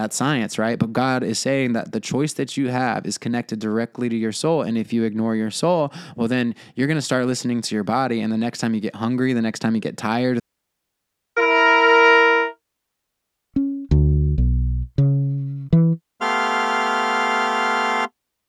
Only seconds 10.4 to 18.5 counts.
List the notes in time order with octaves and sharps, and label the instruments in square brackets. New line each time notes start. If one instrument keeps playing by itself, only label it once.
[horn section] E4 A#4
[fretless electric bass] C#4
D2
B1
C#3
E3
[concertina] A3 B3 G4 F5 C6 F6